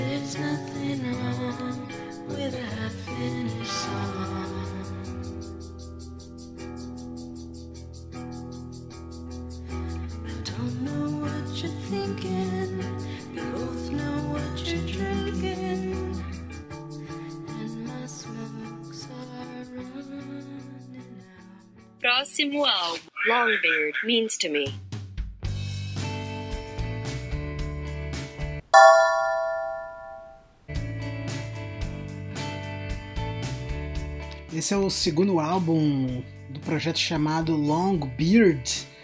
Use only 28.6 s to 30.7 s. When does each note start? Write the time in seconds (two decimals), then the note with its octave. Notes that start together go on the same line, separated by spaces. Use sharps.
28.74 E5 G5 B5 C#6 F6 A6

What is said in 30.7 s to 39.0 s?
Esse é o segundo álbum do projeto chamado Long Beard,